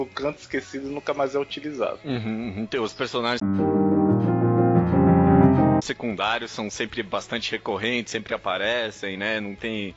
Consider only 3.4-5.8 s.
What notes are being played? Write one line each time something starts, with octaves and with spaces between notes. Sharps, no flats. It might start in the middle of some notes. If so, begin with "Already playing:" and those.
G2
D#3 G3 A#3
G2
D#3 G3 A#3
A#2
F3 C4 F4
A#2
F3 C4 F4
F2
C#3 G3 C4
F2
C#3 G3 C4
C3
D#3 G#3 C4 D#4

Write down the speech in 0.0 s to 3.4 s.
canto esquecido e nunca mais é utilizado. Uhum, uhum. Tem- Os personagens